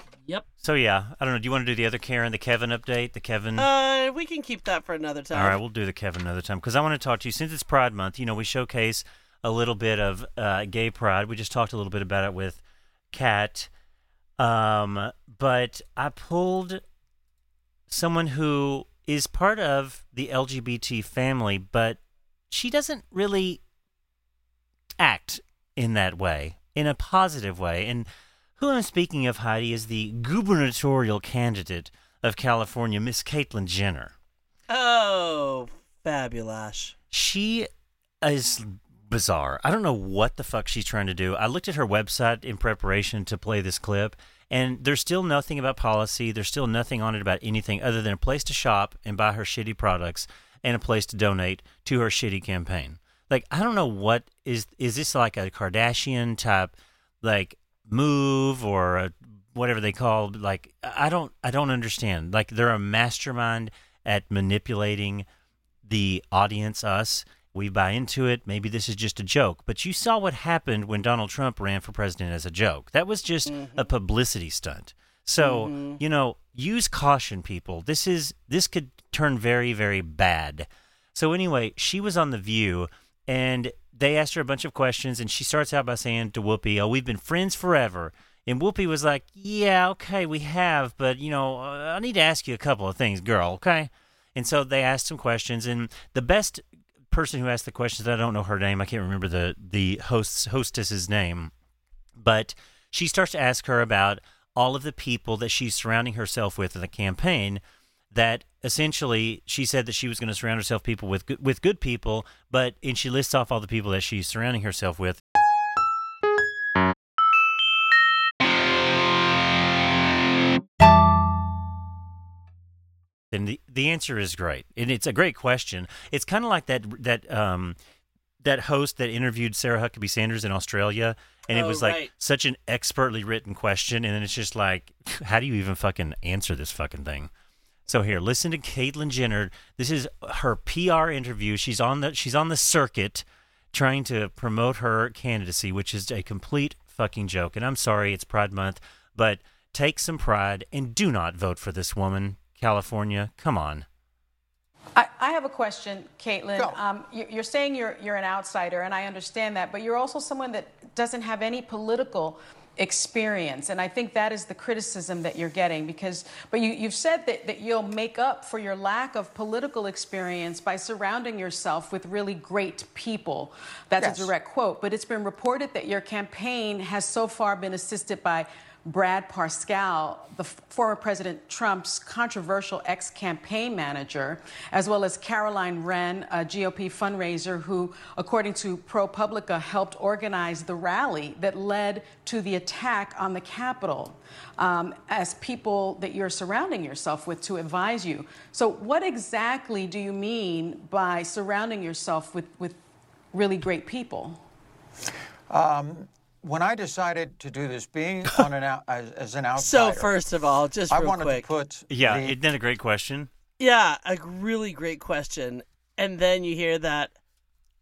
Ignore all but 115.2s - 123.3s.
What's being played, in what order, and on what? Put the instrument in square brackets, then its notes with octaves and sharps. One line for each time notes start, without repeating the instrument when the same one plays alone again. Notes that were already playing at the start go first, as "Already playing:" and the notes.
[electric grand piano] G#5
E6
G#4
G#6
F#2
[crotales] E6
E7
G7
A#6
[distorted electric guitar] C3 F3
[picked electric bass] F2 E3 G3 [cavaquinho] E5 A5 D6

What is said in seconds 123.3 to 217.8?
and the, the answer is great, and it's a great question. It's kind of like that that um that host that interviewed Sarah Huckabee Sanders in Australia, and it Oh, was like right. such an expertly written question, and then it's just like, how do you even fucking answer this fucking thing? So here, listen to Caitlyn Jenner. This is her PR interview. She's on the she's on the circuit trying to promote her candidacy, which is a complete fucking joke. And I'm sorry, it's Pride Month, but take some pride and do not vote for this woman, California. Come on. I, I have a question, Caitlyn. Go. Um, you, you're saying you're, you're an outsider, and I understand that, but you're also someone that doesn't have any political experience. And I think that is the criticism that you're getting because, but you, you've said that, that you'll make up for your lack of political experience by surrounding yourself with really great people. That's Yes. a direct quote. But it's been reported that your campaign has so far been assisted by Brad Parscale, the former President Trump's controversial ex campaign manager, as well as Caroline Wren, a GOP fundraiser who, according to ProPublica, helped organize the rally that led to the attack on the Capitol, um, as people that you're surrounding yourself with to advise you. So, what exactly do you mean by surrounding yourself with, with really great people? When I decided to do this, being on an out, as, as an outsider. So first of all, just I real wanted quick, to put Yeah, the- isn't that a great question? yeah, a really great question, and then you hear that